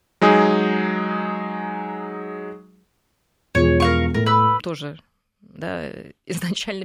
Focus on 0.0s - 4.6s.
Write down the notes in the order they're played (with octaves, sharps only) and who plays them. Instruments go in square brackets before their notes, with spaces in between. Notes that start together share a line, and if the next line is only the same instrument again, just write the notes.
[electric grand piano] F#3 G#3 D#4 G#4
[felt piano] E1 F3 G#4 [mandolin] C#5
[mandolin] A#4 F5 C#6
[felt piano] A2 [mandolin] A#4
[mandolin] B4 E6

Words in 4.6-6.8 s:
тоже да, изначально